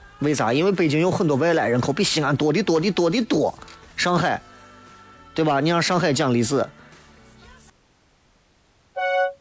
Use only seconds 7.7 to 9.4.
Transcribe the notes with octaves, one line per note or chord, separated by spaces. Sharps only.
C#5 F#5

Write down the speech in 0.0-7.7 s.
为啥？因为北京有很多外来人口，比西安多的多的多的多。上海，对吧？你让上海讲历史，